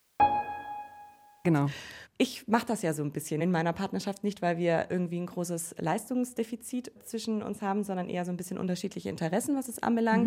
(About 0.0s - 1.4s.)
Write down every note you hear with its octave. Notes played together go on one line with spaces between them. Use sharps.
G#5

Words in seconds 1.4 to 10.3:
genau. Ich mache das ja so ein bisschen in meiner Partnerschaft nicht, weil wir irgendwie ein großes Leistungsdefizit zwischen uns haben, sondern eher so ein bisschen unterschiedliche Interessen, was es anbelangt.